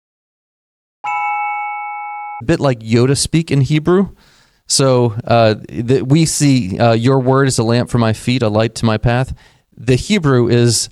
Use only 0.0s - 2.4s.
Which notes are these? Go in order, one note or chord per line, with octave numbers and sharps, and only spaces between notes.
G#5 B5 E6 C#7 E7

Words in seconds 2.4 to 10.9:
bit like Yoda speak in Hebrew. So uh, the, we see uh, your word is a lamp for my feet, a light to my path. The Hebrew is